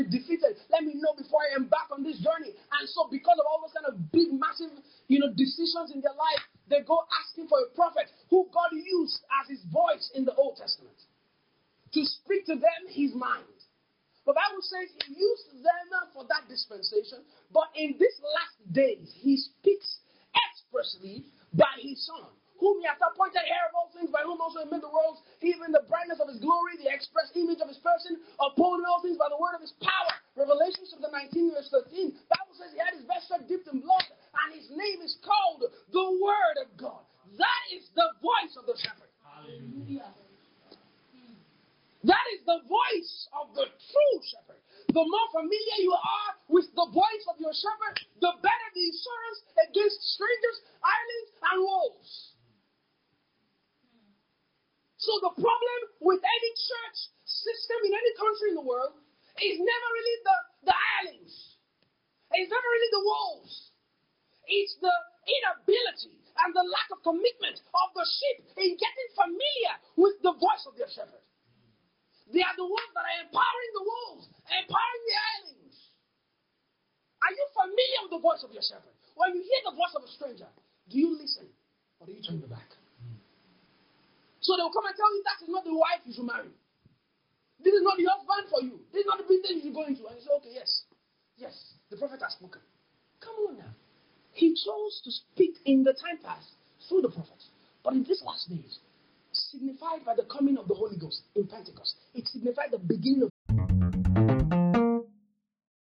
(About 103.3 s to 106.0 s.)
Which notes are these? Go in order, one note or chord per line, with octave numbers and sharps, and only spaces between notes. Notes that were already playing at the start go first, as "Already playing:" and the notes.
A2
F#2
F#2
F2
F#2
F#2
A2
C3
D#3
F3
A#3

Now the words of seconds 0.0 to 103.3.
be defeated? Let me know before I embark on this journey. And so, because of all those kind of big, massive, you know, decisions in their life, they go asking for a prophet who God used as his voice in the Old Testament to speak to them his mind. The Bible says he used them for that dispensation, but in these last days, he speaks expressly by his son whom he hath appointed heir of all things, by whom also he made the worlds, even the brightness of his glory, the express image of his person, upholding all things by the word of his power. Revelation chapter 19, verse 13. Bible says he had his vesture dipped in blood, and his name is called the Word of God. That is the voice of the shepherd. Hallelujah. That is the voice of the true shepherd. The more familiar you are with the voice of your shepherd, the better the insurance against strangers, hirelings, and wolves. So the problem with any church system in any country in the world is never really the, the hirelings. It's never really the wolves. It's the inability and the lack of commitment of the sheep in getting familiar with the voice of their shepherd. They are the ones that are empowering the wolves, empowering the hirelings. Are you familiar with the voice of your shepherd? When you hear the voice of a stranger, do you listen or do you turn your back? So they'll come and tell you that is not the wife you should marry. This is not the husband for you. This is not the business you should go into. And you say, okay, yes. Yes, the prophet has spoken. Come on now. He chose to speak in the time past through the prophets. But in these last days, signified by the coming of the Holy Ghost in Pentecost, it signified the beginning of